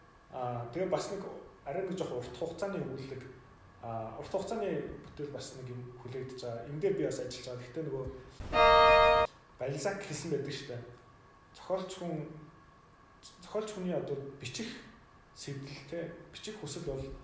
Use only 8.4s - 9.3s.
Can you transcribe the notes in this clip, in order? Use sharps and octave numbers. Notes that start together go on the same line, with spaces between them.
A#3 D#5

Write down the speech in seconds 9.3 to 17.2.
Балзак хэлсэн байдаг шүү дээ. Зохиолч хүн зохиолч хүний одоо бичих сэтэл бичих хүсэл бол